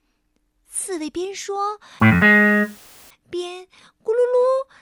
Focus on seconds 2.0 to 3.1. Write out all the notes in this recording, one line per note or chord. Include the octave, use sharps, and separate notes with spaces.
A2
F2
G#3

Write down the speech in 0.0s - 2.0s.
刺猬边说